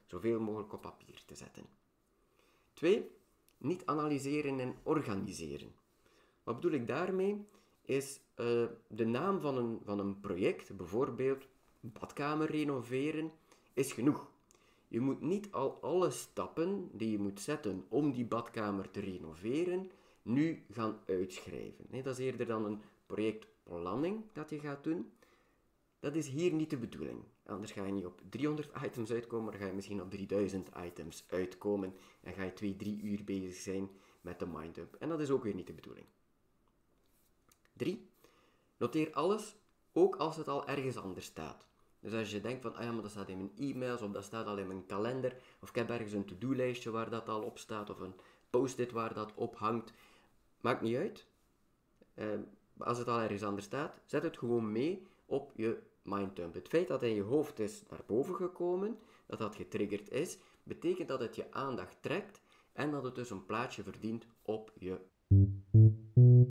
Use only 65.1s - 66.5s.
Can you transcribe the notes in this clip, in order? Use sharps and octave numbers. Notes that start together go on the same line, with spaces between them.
G2
A2
B2